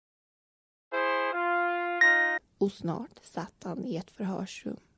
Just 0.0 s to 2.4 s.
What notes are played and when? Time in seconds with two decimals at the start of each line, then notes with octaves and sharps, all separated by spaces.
0.91 E4 G#4 C5
1.31 F4
2.01 D#4 F4 A#6